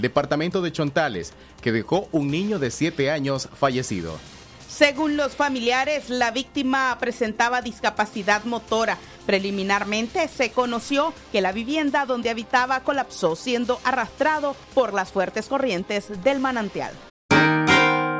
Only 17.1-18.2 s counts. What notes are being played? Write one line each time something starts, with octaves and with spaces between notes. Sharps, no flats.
D#3 A#3 D#4 D5
B3 A#4 C5 F5 G5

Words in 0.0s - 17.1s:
departamento de Chontales, que dejó un niño de 7 años fallecido. Según los familiares, la víctima presentaba discapacidad motora. Preliminarmente se conoció que la vivienda donde habitaba colapsó siendo arrastrado por las fuertes corrientes del manantial.